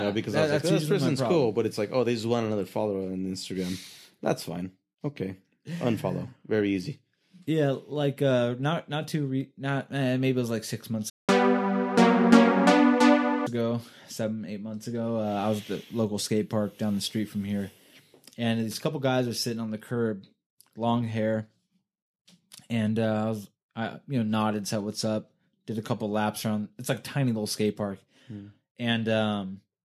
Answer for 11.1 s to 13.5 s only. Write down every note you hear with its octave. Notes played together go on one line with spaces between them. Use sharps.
G3 B3
F#3 A#3
A#3 C#4
B3 D4
B3 D4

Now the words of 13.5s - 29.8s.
ago, seven eight months ago. Uh, I was at the local skate park down the street from here, and these couple guys are sitting on the curb, long hair, and uh, I was I you know nodded, said what's up, did a couple laps around. It's like a tiny little skate park, and um,